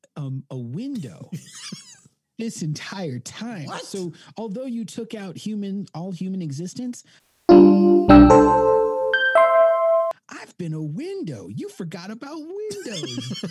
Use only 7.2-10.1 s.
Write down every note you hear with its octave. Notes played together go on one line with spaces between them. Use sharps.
G3 D4 F4
B1 G3 D4 G5 E6
A4 C5
G6
E5 C6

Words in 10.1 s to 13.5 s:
I've been a window. You forgot about windows.